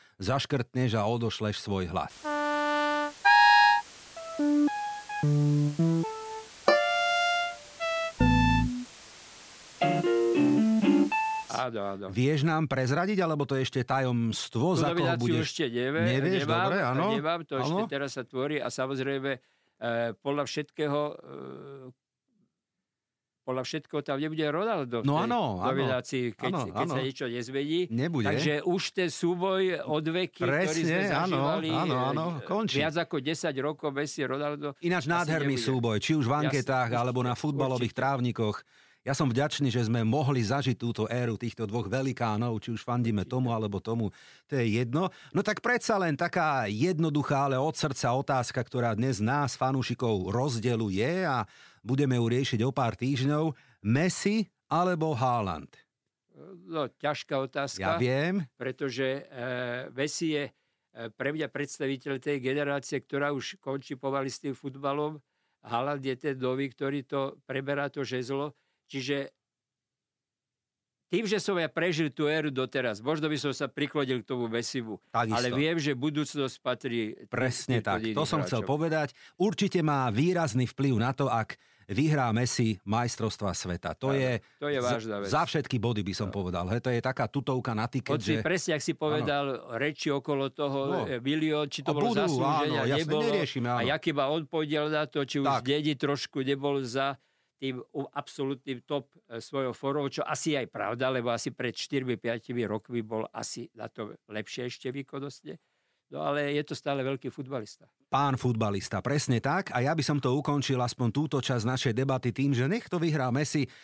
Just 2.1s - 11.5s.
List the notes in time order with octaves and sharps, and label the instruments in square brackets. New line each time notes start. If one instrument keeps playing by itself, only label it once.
[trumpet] D4
[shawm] G#5 [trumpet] A#5
[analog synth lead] E5
D4
G#5
G#5
D3
E3
A4
[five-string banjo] D5 [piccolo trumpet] F5
[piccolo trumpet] E5
[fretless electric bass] A1 [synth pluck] B3 [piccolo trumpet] A5
[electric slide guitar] D3 D#3 F3 F#3 C#5 F5
F4 A#4
A2 C3 D4 F#4
A3
G3 G#3 C#4 D4 F4
A5